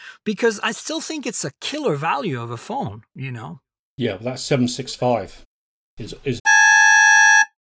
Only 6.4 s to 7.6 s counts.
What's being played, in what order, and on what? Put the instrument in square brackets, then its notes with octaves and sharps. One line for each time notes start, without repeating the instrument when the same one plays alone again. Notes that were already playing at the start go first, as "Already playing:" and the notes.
[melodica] G#5 A5